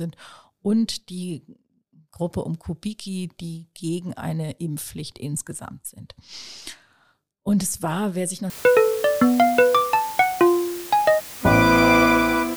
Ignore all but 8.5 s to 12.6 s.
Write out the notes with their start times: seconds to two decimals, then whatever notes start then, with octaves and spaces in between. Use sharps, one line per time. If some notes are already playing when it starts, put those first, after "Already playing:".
8.65 B4
8.77 A4
9.04 D5
9.21 B3
9.40 F5
9.58 B4
9.75 D6
9.93 A5
10.19 F#5
10.41 F4
10.93 G#5
11.07 D#5
11.45 A1 B3 E4 B4 C5 D6